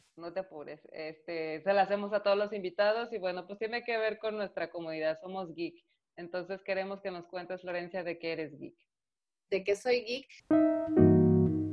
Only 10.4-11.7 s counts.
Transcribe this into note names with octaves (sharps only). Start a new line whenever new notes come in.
D#4 E5
G2 E3 A#3 D#4 F#4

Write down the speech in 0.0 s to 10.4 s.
no te apures. Este, se la hacemos a todos los invitados y bueno, pues tiene que ver con nuestra comunidad. Somos geek. Entonces queremos que nos cuentes, Florencia, de qué eres geek. ¿De qué soy geek?